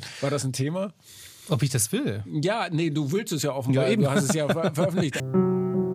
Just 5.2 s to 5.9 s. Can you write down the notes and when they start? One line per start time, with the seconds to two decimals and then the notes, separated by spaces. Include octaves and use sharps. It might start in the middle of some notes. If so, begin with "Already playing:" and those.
Already playing: C3
5.34 F#3
5.74 F#3